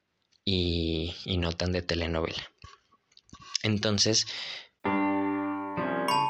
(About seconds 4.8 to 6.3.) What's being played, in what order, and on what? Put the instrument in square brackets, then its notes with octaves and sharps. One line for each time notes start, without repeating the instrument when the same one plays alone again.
[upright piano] G2 [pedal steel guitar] D4 [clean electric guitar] G4
[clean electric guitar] C2 C3 G3 [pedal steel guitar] F3 C#4
[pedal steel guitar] C#3 C#6 [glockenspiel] A5 B5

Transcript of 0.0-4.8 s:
y, y no tan de telenovela. Entonces,